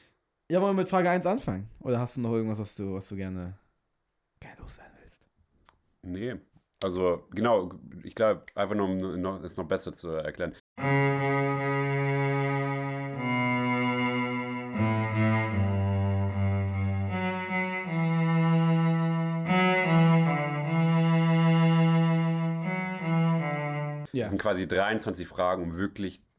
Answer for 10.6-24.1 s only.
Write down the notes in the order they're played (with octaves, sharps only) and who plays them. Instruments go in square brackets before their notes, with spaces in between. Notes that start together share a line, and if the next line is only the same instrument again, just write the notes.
[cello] C#3
C#3
C#3
B2
A2
A2
G2
G2
G2
F#3
F#3
E3
F#3
E3
D3
E3
F#3
E3
D3